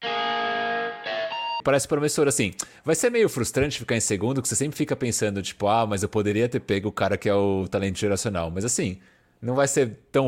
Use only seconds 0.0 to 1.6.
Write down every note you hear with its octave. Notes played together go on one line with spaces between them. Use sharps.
A#3 G#4
C#5 E5
A#5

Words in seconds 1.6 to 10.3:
parece promissor. Assim, vai ser meio frustrante ficar em segundo, que você sempre fica pensando, tipo, ah, mas eu poderia ter pego o cara que é o talento geracional. Mas assim, não vai ser tão